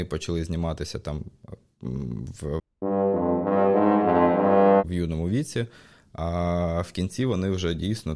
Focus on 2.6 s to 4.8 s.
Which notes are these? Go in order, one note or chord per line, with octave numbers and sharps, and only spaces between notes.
G2
F2
G2
G#2
F2
G2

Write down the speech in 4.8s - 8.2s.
в юному віці, а в кінці вони вже дійсно